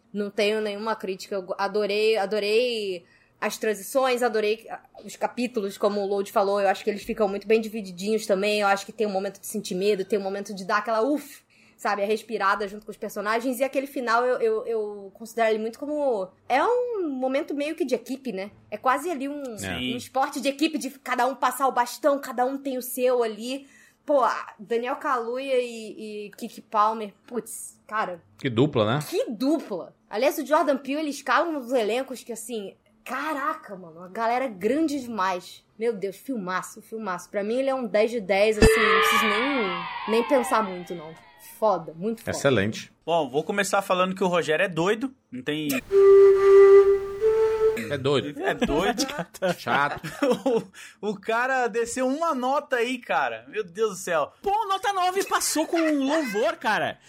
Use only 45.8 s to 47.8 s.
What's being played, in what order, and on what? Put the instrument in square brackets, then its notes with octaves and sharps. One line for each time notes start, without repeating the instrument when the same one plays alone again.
[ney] G4
G4
A4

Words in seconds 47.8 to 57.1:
É doido. É doido. Chato. o, o cara desceu uma nota aí, cara. Meu Deus do céu. Pô, nota 9 passou com um louvor, cara.